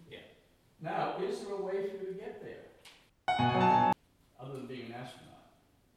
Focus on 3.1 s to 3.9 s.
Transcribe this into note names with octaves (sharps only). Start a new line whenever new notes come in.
F#5
B2 G#5
G#5
F#3
A5
F#3 G#5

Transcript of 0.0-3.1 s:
Yeah. Now, is there a way for you to get there,